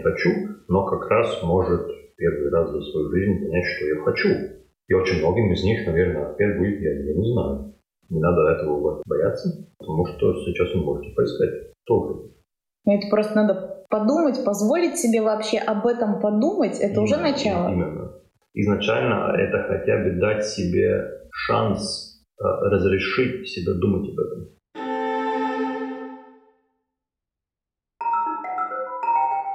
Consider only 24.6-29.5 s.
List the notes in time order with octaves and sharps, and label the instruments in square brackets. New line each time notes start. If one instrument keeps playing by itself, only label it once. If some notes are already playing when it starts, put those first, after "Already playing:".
[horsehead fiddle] C4 A4
[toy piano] A#5
E6
D#4
F#5
E6
C5
B5
A#5
G5
G5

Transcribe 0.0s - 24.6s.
хочу, но как раз может первый раз за свою жизнь понять, что я хочу. И очень многим из них, наверное, опять будет, я, я не знаю. Не надо этого бояться, потому что сейчас вы можете поискать тоже. Ну, это просто надо подумать, позволить себе вообще об этом подумать, это именно, уже начало. Именно. Изначально это хотя бы дать себе шанс э, разрешить себе думать об этом.